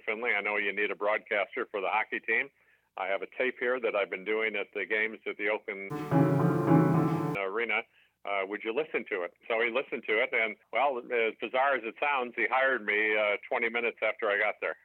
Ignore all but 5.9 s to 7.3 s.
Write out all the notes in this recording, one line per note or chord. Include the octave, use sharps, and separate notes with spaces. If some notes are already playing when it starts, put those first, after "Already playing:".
Already playing: D3
C#3 E3
D3 F3
C#3 E3
D3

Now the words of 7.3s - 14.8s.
Arena. Uh, would you listen to it?" So he listened to it, and well, as bizarre as it sounds, he hired me uh, 20 minutes after I got there.